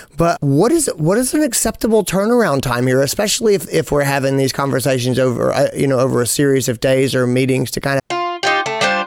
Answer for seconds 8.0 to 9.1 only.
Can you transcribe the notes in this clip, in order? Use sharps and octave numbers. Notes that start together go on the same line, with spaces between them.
F4
D#4 F4 G4
A3
G3 D4 F4 C5